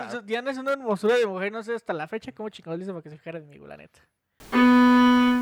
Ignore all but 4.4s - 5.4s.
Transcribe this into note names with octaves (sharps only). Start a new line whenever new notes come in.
B3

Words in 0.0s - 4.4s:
o sea, Diana es una hermosura de mujer, no sé hasta la fecha cómo chingados le hizo para que se fijara en mí, güey, la neta.